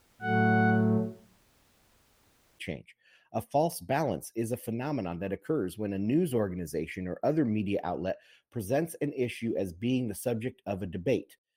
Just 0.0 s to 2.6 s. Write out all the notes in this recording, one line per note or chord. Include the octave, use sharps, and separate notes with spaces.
A2 F#3 A3 F#5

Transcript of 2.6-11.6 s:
change. A false balance is a phenomenon that occurs when a news organization or other media outlet presents an issue as being the subject of a debate.